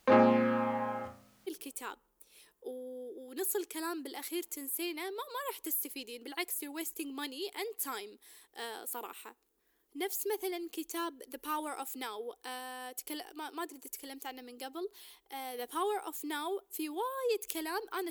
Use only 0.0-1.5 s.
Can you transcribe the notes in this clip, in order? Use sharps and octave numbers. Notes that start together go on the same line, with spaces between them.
A#2 G#3 C4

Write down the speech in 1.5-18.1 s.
الكتاب ونص الكلام بالأخير تنسينه ما ما راح تستفيدين. بالعكس you're wasting money and time آه صراحة. نفس مثلا كتاب The Power of Now تكلم ما, أدري إذا تكلمت عنه من قبل. uh, The Power of Now في وايد كلام أنا